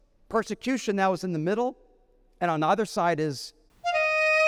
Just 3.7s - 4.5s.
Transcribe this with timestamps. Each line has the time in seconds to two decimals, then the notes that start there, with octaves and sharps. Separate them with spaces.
3.84 F5
3.94 D#5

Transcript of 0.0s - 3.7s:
persecution now is in the middle, and on either side is